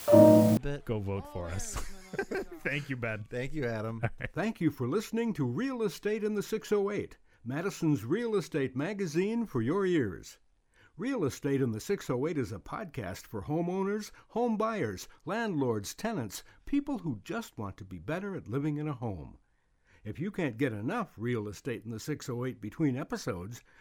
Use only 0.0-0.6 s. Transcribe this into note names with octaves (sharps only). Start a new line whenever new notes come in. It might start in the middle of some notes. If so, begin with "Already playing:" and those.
D5
B1 A2 E3 D#4 D#5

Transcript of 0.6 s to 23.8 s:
bit. go vote for us. Thank you, Ben. Thank you, Adam. Thank you for listening to Real Estate in the 608, Madison's real estate magazine for your ears. Real Estate in the 608 is a podcast for homeowners, home buyers, landlords, tenants, people who just want to be better at living in a home. If you can't get enough Real Estate in the 608 between episodes,